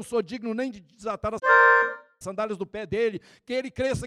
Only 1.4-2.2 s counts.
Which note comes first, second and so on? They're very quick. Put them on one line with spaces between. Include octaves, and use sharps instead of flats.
C5 D5 A#4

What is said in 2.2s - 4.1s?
sandálias do pé dele, que ele cresça,